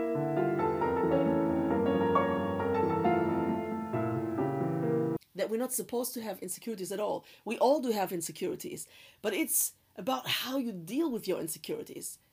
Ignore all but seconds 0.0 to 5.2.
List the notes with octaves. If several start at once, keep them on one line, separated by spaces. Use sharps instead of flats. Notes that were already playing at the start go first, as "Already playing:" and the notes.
Already playing: A#3 E4 E5
D3
G3 F4 F5
E2 A4 A5
F2 A#4 A#5
A4 A5
E3
C#4 C#5
A3
F2
G2 A#3 A#4
C#4 C#5
F3
A#4 A#5
A#3 C#5 C#6
G2
F2 A#4 A#5
A4 A5
E3
A4 A5
A3 F4 F5
F2
A3
A3
A#2 E4 E5
A#2
C#3 G4
E3
A#3